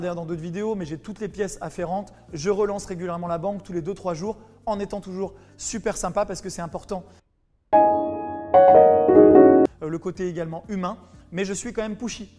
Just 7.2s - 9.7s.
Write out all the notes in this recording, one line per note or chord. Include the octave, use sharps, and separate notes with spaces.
D#5 G#5
C#5 F#5
F#5
A#4 D#5
F#4
D#4 G#4
G#4
C#4 F#4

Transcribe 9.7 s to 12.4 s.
euh, le côté également humain. Mais je suis quand même pushy.